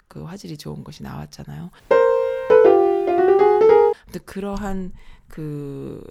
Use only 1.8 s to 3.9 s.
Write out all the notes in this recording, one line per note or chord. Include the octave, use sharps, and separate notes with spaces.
A#4 C5
A4 B4
F4 G4
F4
F#4
G4
F#4 G#4
A4
G#4 A#4